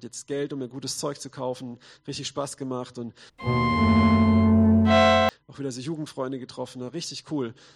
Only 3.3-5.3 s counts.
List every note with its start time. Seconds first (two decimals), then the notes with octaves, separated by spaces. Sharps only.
3.43 D#2 B2 C6
3.75 F#2 A3
4.86 C5 E5 F#5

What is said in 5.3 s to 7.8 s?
auch wieder so Jugendfreunde getroffen. Richtig cool.